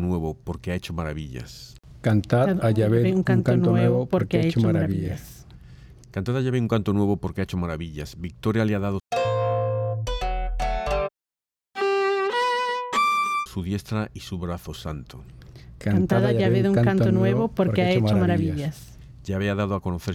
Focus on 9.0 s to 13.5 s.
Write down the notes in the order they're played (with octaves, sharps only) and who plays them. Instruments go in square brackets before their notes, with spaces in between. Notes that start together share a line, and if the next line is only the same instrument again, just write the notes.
[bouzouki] A#3 C5
[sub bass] A2
[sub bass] F1 [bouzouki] B4
[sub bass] E1 [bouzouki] F#3
[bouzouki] F#3 A3
[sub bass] G#1 [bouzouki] D3 G3
[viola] G4
B4
D6